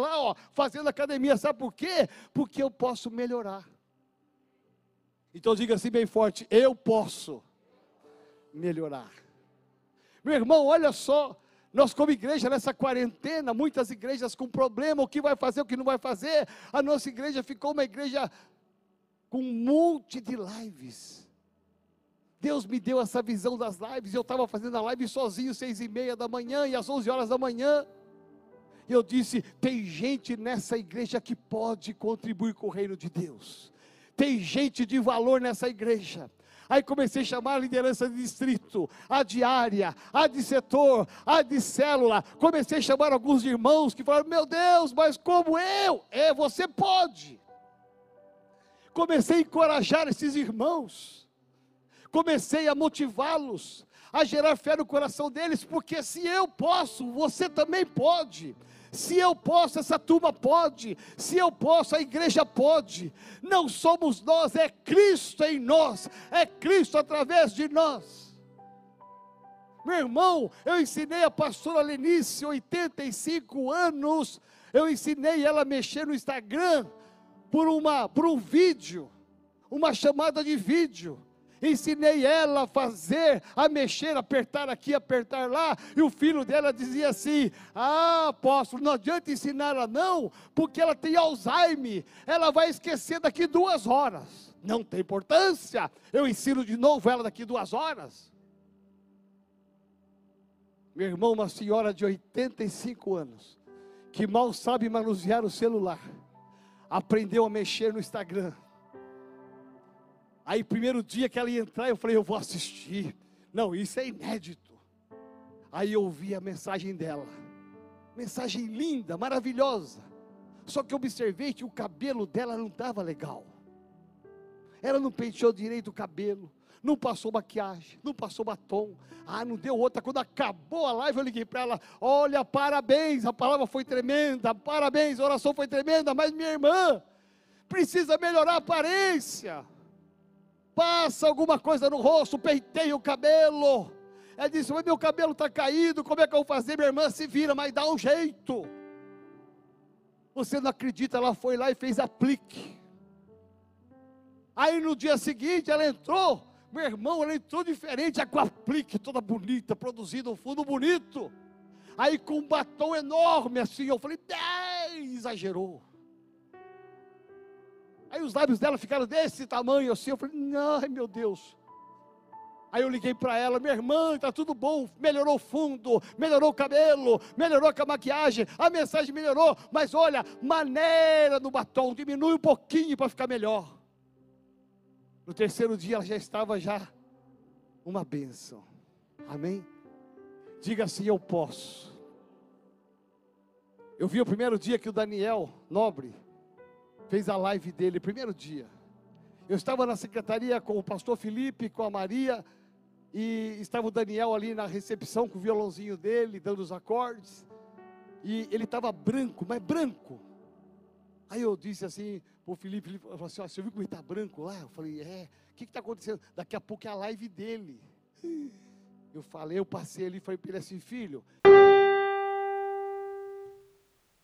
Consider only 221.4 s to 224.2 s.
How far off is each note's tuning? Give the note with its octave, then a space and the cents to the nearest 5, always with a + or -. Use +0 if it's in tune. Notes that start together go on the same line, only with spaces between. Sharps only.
G4 +15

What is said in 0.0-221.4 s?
lá, ó, fazendo academia. Sabe por quê? Porque eu posso melhorar. Então diga assim bem forte, eu posso melhorar. Meu irmão, olha só, nós, como igreja, nessa quarentena, muitas igrejas com problema, o que vai fazer, o que não vai fazer. A nossa igreja ficou uma igreja com um monte de lives. Deus me deu essa visão das lives. Eu estava fazendo a live sozinho, seis e meia da manhã e às onze horas da manhã. E eu disse: tem gente nessa igreja que pode contribuir com o reino de Deus. Tem gente de valor nessa igreja. Aí comecei a chamar a liderança de distrito, a diária, a de setor, a de célula. Comecei a chamar alguns irmãos que falaram: Meu Deus, mas como eu? É, você pode. Comecei a encorajar esses irmãos. Comecei a motivá-los, a gerar fé no coração deles, porque se eu posso, você também pode. Se eu posso, essa turma pode. Se eu posso, a igreja pode. Não somos nós, é Cristo em nós. É Cristo através de nós. Meu irmão, eu ensinei a pastora Lenice, 85 anos. Eu ensinei ela a mexer no Instagram por, uma, por um vídeo, uma chamada de vídeo. Ensinei ela a fazer, a mexer, apertar aqui, apertar lá. E o filho dela dizia assim: Ah, apóstolo, não adianta ensinar ela, não, porque ela tem Alzheimer. Ela vai esquecer daqui duas horas. Não tem importância. Eu ensino de novo ela daqui duas horas. Meu irmão, uma senhora de 85 anos, que mal sabe manusear o celular, aprendeu a mexer no Instagram Aí, primeiro dia que ela ia entrar, eu falei, eu vou assistir. Não, isso é inédito. Aí eu ouvi a mensagem dela. Mensagem linda, maravilhosa. Só que eu observei que o cabelo dela não estava legal. Ela não penteou direito o cabelo, não passou maquiagem, não passou batom, ah, não deu outra. Quando acabou a live, eu liguei para ela: Olha, parabéns, a palavra foi tremenda, parabéns, a oração foi tremenda, mas minha irmã precisa melhorar a aparência. Passa alguma coisa no rosto, peitei o cabelo. Ela disse: Mas meu cabelo está caído, como é que eu vou fazer? Minha irmã se vira, mas dá um jeito. Você não acredita, ela foi lá e fez aplique. Aí no dia seguinte ela entrou, meu irmão, ela entrou diferente, com aplique toda bonita, produzindo um fundo bonito. Aí com um batom enorme assim, eu falei, exagerou. Aí os lábios dela ficaram desse tamanho assim, eu falei, ai meu Deus. Aí eu liguei para ela, minha irmã, está tudo bom, melhorou o fundo, melhorou o cabelo, melhorou a maquiagem, a mensagem melhorou, mas olha, maneira no batom, diminui um pouquinho para ficar melhor. No terceiro dia ela já estava já uma bênção. Amém? Diga assim, eu posso. Eu vi o primeiro dia que o Daniel Nobre fez a live dele, primeiro dia. Eu estava na secretaria com o pastor Felipe, com a Maria, e estava o Daniel ali na recepção com o violãozinho dele, dando os acordes. E ele estava branco, mas branco. Aí eu disse assim para o Felipe, ele falou assim, você viu como ele está branco lá? Eu falei, é, o que está acontecendo? Daqui a pouco é a live dele. Eu falei, eu passei ali e falei para ele assim, filho,